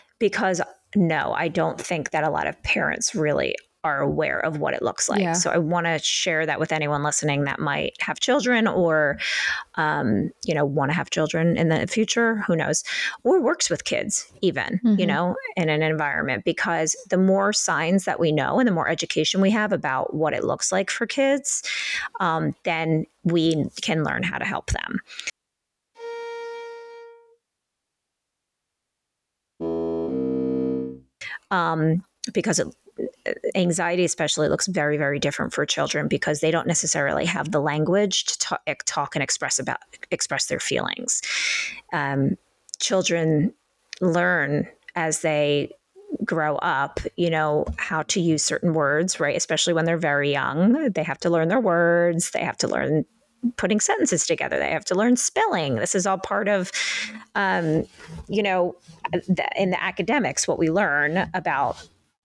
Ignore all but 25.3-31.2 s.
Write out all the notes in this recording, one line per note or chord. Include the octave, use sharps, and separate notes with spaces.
A#4
E2
C2